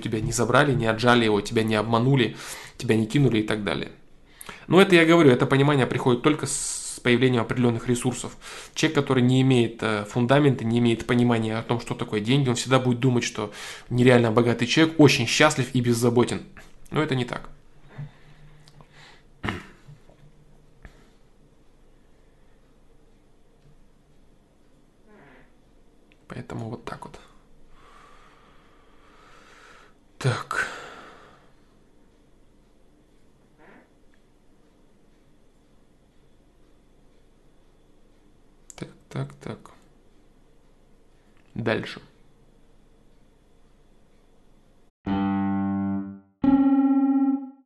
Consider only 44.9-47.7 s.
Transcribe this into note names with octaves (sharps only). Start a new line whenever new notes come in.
G2
C4 C#4